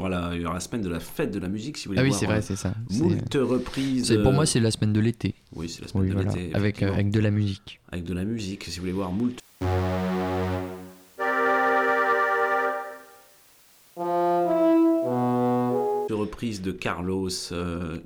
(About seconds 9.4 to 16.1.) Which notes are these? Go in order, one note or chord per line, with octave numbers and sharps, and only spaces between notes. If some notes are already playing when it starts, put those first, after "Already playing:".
F#2
C4 G4 A#4 D5
F3
E4
B2
G#4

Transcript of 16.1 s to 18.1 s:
reprises de Carlos, euh,